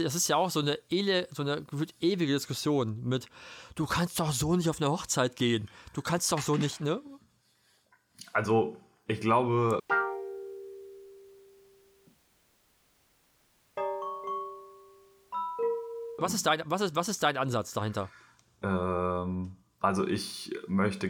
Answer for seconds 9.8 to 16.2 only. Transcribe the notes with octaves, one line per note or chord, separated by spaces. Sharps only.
G4 A#4 F5
G4 D5 D#5 G#5 A#5 D#6
C#6
G4 C#6
B5 E6
F4 A#4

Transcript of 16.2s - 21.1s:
Was ist dein, was ist, was ist dein Ansatz dahinter? Ähm, also, ich möchte